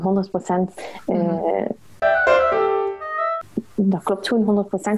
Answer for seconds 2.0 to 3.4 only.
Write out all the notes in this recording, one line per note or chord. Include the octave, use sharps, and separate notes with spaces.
D5 E5 G5
F#5
C5 D5 F5
E5
G4 A4
D#5
E5